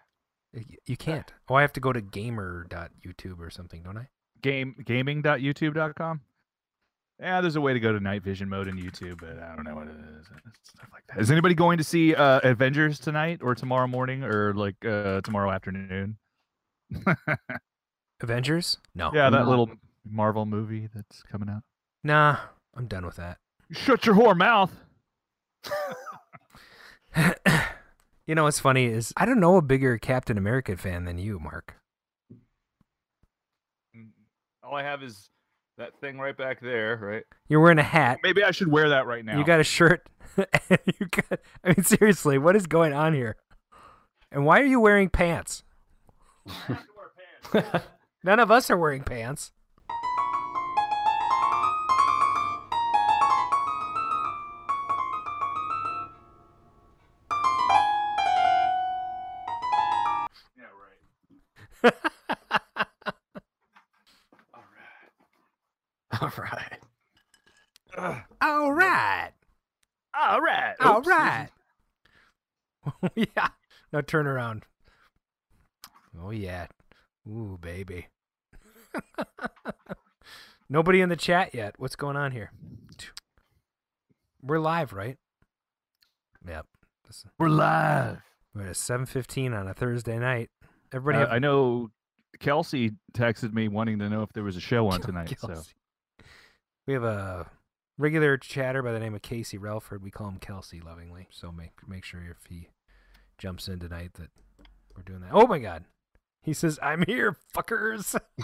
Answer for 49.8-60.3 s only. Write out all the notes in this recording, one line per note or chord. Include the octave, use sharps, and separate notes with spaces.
A#5
B5
C#6
C#6
C6
G#5
G#5
A5
A#5
C6
C#6
D6
D#6
C6
C#6
D6
C#6
D6
A#5
G#5
A5
C#6
C6
B5
C#6
D#6
D#6
E6
D#6
D6
C#6
C#6
C6
D#6
D6
C#6
D#6
E6
E6
D6
C6
B5
G5
G#5
G5
F#5
F5
F#5
A#5
B5
G#5
A5
A#5
D6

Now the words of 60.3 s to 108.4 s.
Yeah, right. All right. All right. All right. All Oops. right. yeah. Now turn around. Oh yeah. Ooh, baby. Nobody in the chat yet. What's going on here? We're live, right? Yep. We're live. We're at seven fifteen on a Thursday night. Everybody, Uh, have I know Kelsey texted me wanting to know if there was a show on tonight. So We have a regular chatter by the name of Casey Relford. We call him Kelsey lovingly. So make make sure if he jumps in tonight that we're doing that. Oh my God. He says, I'm here, fuckers.